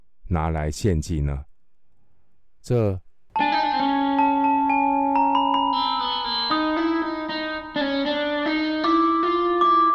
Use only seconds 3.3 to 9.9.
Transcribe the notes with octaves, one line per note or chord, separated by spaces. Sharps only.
A5
D4 G#5
D#4
D4
C4
C#4
A5
A5
G#5
A#5
B5
B5
C4
B3
A#3
D#4 D#6
E4
D#4
D#4
D4
C#4
D4
D#4
E4 D6
F4
E4 D6